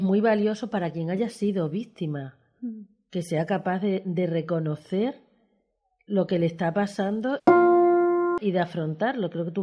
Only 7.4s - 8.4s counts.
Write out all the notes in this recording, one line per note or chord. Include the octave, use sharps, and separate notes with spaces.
F4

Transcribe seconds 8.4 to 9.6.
y de afrontarlo. Creo que tu